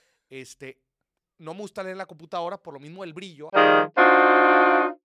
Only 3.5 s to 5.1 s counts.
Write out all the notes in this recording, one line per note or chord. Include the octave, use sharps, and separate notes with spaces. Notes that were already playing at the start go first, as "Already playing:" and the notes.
D#3 F3 G3 G#4 A#4
D4 D#4 F4 F#4 C5